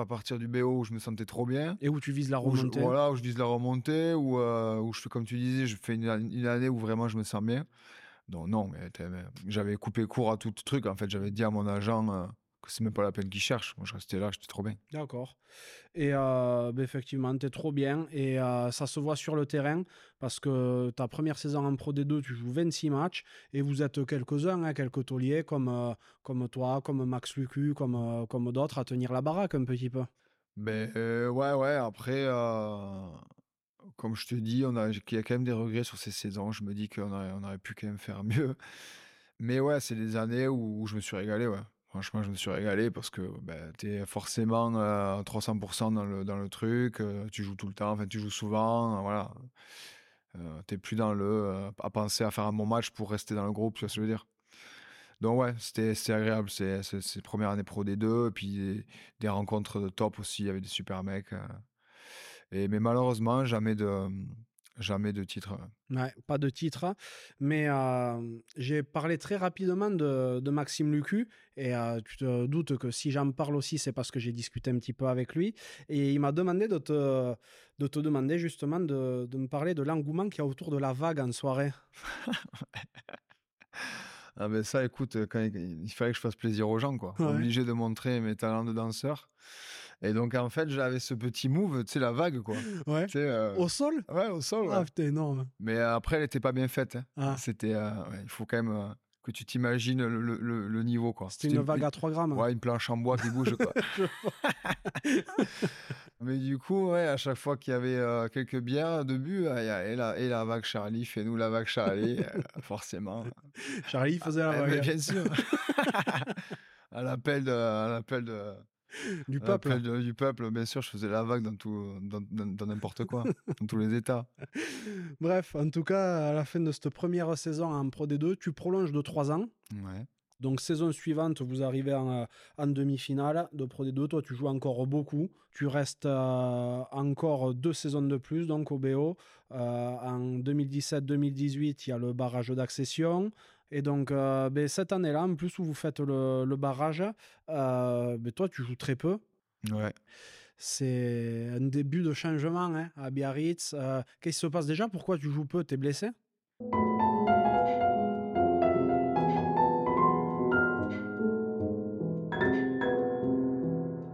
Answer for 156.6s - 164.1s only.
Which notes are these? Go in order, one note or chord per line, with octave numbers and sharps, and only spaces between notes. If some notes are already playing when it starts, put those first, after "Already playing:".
Already playing: A2 B3
A2 B5
A5
G#3
F5
G#5
B3 F5
F5
G#3
F2 F5
E5
C3
F5
E2 G#5
G#5
B3 A5
B5
E2 C6
B2
F6
G#2
A3
G#2
E3
G#6
C3 A6
B3 G#6
C3
E3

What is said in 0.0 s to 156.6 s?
partir du BO où je me sentais trop bien. Et où tu vises la Où je- remontée voilà, où je vise la remontée, où, euh, où je fais comme tu disais, je fais une, une année où vraiment je me sens bien. Donc non, mais, j'avais coupé court à tout truc. En fait, j'avais dit à mon agent euh, c'est même pas la peine qu'il cherche. Moi, je restais là, j'étais trop bien. D'accord. Et euh, ben, effectivement, tu es trop bien. Et euh, ça se voit sur le terrain parce que ta première saison en Pro D2, tu joues 26 matchs et vous êtes quelques-uns, hein, quelques tauliers comme, euh, comme toi, comme Max Lucu, comme, euh, comme d'autres à tenir la baraque un petit peu. Mais euh, ouais, ouais, après, comme je te dis, on a, il y a quand même des regrets sur ces saisons. Je me dis qu'on aurait, on aurait pu quand même faire mieux. Mais ouais, c'est des années où, où je me suis régalé, ouais. Franchement, je me suis régalé parce que ben, tu es forcément euh, 300% dans le, dans le truc. euh, tu joues tout le temps, enfin, tu joues souvent. euh, voilà. Euh, tu plus dans le euh, à penser à faire un bon match pour rester dans le groupe, tu vois ce que je veux dire? Donc ouais, c'était agréable. C'est c'est- première année pro des deux, et puis des, rencontres de top aussi. Il y avait des super mecs. euh. Et mais malheureusement, jamais de jamais de titre. ouais. Ouais, pas de titre. Mais euh, j'ai parlé très rapidement de, de Maxime Lucu. Et euh, tu te doutes que si j'en parle aussi, c'est parce que j'ai discuté un petit peu avec lui. Et il m'a demandé de te, de te demander justement de, de me parler de l'engouement qu'il y a autour de la vague en soirée. Ah ben ça, écoute, euh, quand il, il fallait que je fasse plaisir aux gens, quoi. Ouais. Obligé de montrer mes talents de danseur. Et donc en fait, j'avais ce petit move, tu sais, la vague, quoi. Ouais. Euh, Au sol? Ouais, au sol. ouais. Ah putain, énorme. Mais après, elle était pas bien faite. hein. Ah. C'était, euh, ouais, il faut quand même que tu t'imagines le, le- le- niveau, quoi. C'était une vague à 3 grammes. Ouais, une planche en bois qui bouge, quoi. Mais du coup, ouais, à chaque fois qu'il y avait euh, quelques bières de but, euh, il y a- et, la, et la vague Charlie, fais-nous la vague Charlie, euh, forcément. Charlie faisait la mais vague. bien sûr. à l'appel de, à l'appel de, Du peuple. de- du peuple, bien sûr, je faisais la vague dans tout, dans, n'importe quoi, dans tous les états. Bref, en tout cas, à la fin de cette première saison en Pro D2, tu prolonges de 3 ans. Ouais. Donc, saison suivante, vous arrivez en, euh, en demi-finale de Pro D2. Toi, tu joues encore beaucoup. Tu restes euh, encore deux saisons de plus, donc au BO. Euh, en 2017-2018, il y a le barrage d'accession. Et donc, euh, ben, cette année-là, en plus où vous faites le, le barrage, euh, ben, toi, tu joues très peu. Ouais. C'est un début de changement hein, à Biarritz. Euh, Qu'est-ce qui se passe déjà? Pourquoi tu joues peu? T'es blessé?